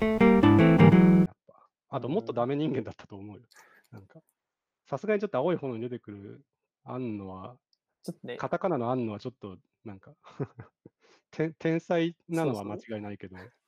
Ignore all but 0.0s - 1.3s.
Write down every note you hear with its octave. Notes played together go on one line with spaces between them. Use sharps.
A3
G3 A#3
G#2 D4 E4 A5
E3 A3 C4
G#2 D3 E3 G3 A#3
E3 F#3 G#3